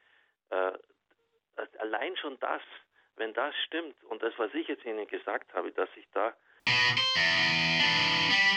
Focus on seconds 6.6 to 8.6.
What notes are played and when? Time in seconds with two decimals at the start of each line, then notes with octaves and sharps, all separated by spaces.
6.68 B2
6.98 C5
7.16 E2
7.80 E3 D4
8.30 G3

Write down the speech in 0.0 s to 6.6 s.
Äh, allein schon das, wenn das stimmt, und das, was ich jetzt Ihnen gesagt habe, dass ich da